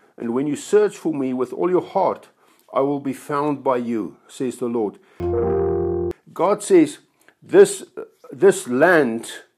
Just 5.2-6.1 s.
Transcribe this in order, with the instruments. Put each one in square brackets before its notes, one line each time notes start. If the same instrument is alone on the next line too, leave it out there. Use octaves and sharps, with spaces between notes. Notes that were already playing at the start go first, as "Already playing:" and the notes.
Already playing: [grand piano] F2 F4
A#4
F3 G4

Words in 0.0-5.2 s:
And when you search for me with all your heart, I will be found by you, says the Lord.